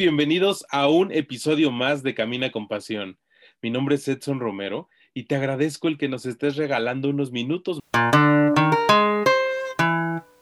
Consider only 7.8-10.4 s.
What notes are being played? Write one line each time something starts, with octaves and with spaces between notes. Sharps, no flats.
A#2
D3
D#3
A#4
G#3
C5
E3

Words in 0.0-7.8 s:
Bienvenidos a un episodio más de Camina con Pasión. Mi nombre es Edson Romero y te agradezco el que nos estés regalando unos minutos